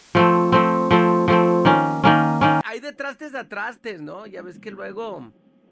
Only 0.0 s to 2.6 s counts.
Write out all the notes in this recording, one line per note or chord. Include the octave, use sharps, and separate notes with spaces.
F3 A3 C4
F3 A3 C4
F3 A3 C4
F3 A3 C4
D#3 A#3 C#4
D#3 A#3 C#4
D#3 A#3 C#4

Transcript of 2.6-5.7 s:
hay de trastes a trastes, ¿no? Ya ves que luego,